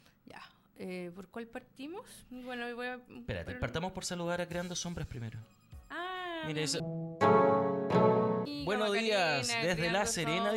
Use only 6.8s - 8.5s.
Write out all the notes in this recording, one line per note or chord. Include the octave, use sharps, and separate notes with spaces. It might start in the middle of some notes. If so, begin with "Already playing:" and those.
Already playing: E3
C#3 F#3 A3 C#4
B2 F#3 A3